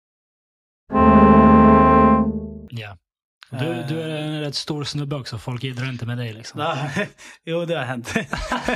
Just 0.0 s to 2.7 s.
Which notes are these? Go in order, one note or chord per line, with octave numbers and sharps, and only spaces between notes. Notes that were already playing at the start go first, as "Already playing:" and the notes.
D#2 G#3 A3 C4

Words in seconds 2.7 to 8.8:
Ja. Du, Eh. du är en rätt stor snubbe också, folk gillar inte med dig liksom. Ja, jo, det har hänt.